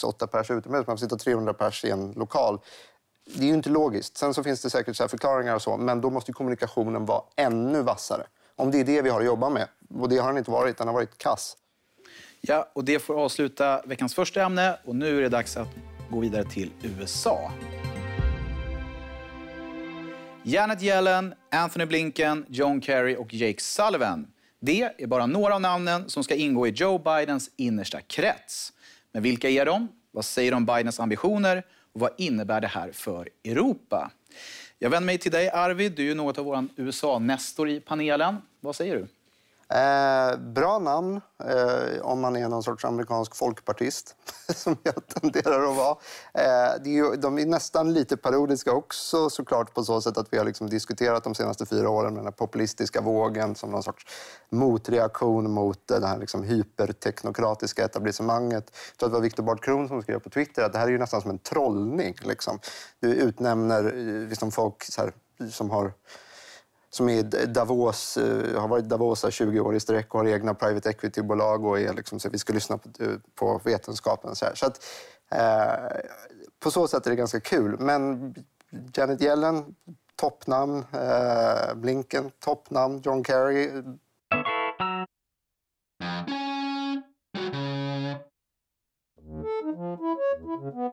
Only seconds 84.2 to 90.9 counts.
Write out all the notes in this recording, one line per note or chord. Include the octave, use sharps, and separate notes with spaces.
D3 B3 C#5 E5
E4 A4 B4 F5 C#6
F#3 A#5 E6
F2
C#4 G#5
G3 F#4
C#3
D#2
A4
D#4
F3
E4
C#5
E2
E4
C#3
B3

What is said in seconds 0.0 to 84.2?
åtta pers utomhus, man får sitta 300 pers i en lokal. Det är ju inte logiskt. Sen så finns det säkert så förklaringar och så, men då måste kommunikationen vara ännu vassare. Om det är det vi har att jobba med. Och det har den inte varit. Den har varit kass. Ja, och det får avsluta veckans första ämne. Och nu är det dags att gå vidare till USA. Janet Yellen, Anthony Blinken, John Kerry och Jake Sullivan. Det är bara några av namnen som ska ingå i Joe Bidens innersta krets. Men vilka är de? Vad säger de om Bidens ambitioner? Och vad innebär det här för Europa? Jag vänder mig till dig Arvid, du är ju något av vår USA-nestor i panelen. Vad säger du? Eh, bra namn eh, om man är någon sorts amerikansk folkpartist, som jag tenderar att vara. Eh, det är ju, de är nästan lite parodiska också såklart på så sätt att vi har liksom diskuterat de senaste fyra åren med den här populistiska vågen som någon sorts motreaktion mot eh, det här liksom hyperteknokratiska etablissemanget. Jag tror att det var Viktor Bart Kron som skrev på Twitter att det här är ju nästan som en trollning. Liksom. Du utnämner eh, liksom folk här, som har som är Davos, eh, har varit Davos 20 år i sträck och har egna private equity-bolag och är liksom, så vi ska lyssna på, eh, på vetenskapen. Så, så att, eh, på så sätt är det ganska kul. Men Janet Yellen, toppnamn. Eh, Blinken, toppnamn. John Kerry eh,